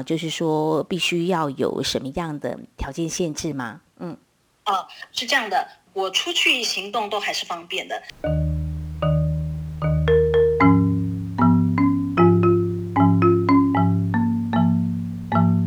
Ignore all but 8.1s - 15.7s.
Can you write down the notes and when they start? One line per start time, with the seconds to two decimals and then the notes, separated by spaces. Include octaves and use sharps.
8.24 D#2 D#3
9.03 D#2 D#3
9.82 D#2 D#3
10.08 A#4
10.34 A#4
10.60 G#2 F3 C#4
11.38 G#2 F3 B3
11.78 C#4
12.17 G#2 F3 F4
12.43 F4
12.96 G#2 F3 C#4
13.22 F4
13.49 C#4
13.74 G#2 F3
14.14 A#3
14.53 G#2 F3 A#3
15.32 G#2 F3 A#3